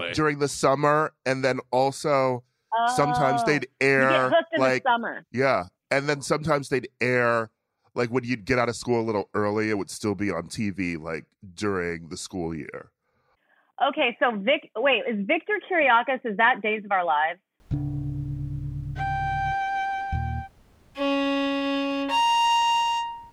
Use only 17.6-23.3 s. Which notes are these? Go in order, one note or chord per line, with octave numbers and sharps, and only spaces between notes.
D1 C#3 D4
G5
D#2 A#2
C#4
A#5